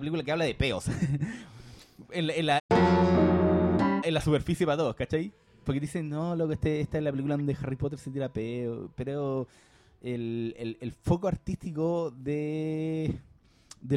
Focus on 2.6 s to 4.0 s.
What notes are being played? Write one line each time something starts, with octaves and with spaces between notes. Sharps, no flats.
F2 F#3 A#4 F5 A5
D#2 D#4
G3 C#4 B5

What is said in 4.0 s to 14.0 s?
en la superficie para todos, ¿cachai? Porque dicen, no, loco, este, esta es la película donde Harry Potter se tira peo. Pero el, el- el foco artístico de, de